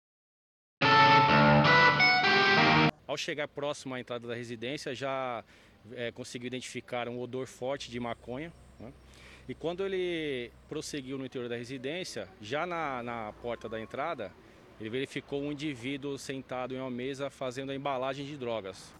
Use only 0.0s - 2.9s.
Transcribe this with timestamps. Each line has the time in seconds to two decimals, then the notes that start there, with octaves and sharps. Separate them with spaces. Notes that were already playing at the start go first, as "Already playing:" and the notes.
0.82 C#3 A4
1.29 D2
1.65 D3 B4
2.00 F#5
2.24 G#3 G4
2.57 D#3 A#3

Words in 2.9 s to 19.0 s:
Ao chegar próximo à entrada da residência, já é, conseguiu identificar um odor forte de maconha. Né? E quando ele prosseguiu no interior da residência, já na, na porta da entrada, ele verificou um indivíduo sentado em uma mesa fazendo a embalagem de drogas.